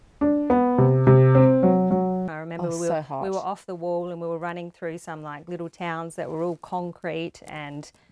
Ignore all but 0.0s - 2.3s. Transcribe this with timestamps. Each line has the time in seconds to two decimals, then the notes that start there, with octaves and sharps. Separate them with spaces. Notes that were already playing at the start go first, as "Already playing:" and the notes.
0.21 D4
0.50 B3
0.78 C3
1.07 C3
1.35 C4
1.63 F#3
1.91 F#3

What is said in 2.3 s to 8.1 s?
I remember Oh, we, so were, hot. we were off the wall and we were running through some like little towns that were all concrete, and